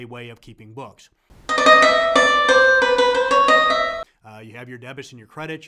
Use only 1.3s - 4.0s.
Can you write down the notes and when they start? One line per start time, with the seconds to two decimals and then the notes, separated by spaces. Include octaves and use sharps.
1.49 D#5
1.58 D5
1.66 D#5
1.82 E5
2.16 D5
2.49 C5
2.82 B4
2.98 B4
3.15 C5
3.31 C#5
3.48 D#5
3.70 E5